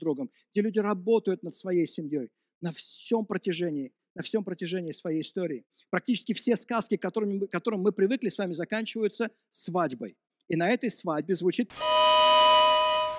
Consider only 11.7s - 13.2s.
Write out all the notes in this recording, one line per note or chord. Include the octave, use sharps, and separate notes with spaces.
D#5 B5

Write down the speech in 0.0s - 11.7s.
с другом, где люди работают над своей семьей на всем протяжении, на всем протяжении своей истории. Практически все сказки, которым, которым мы привыкли с вами, заканчиваются свадьбой. И на этой свадьбе звучит